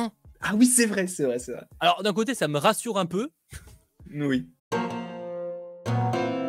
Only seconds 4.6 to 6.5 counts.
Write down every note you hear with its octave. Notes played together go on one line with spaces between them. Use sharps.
F3 F#3 A#3
F3
A#2 F#3 B3
E3 C4 F4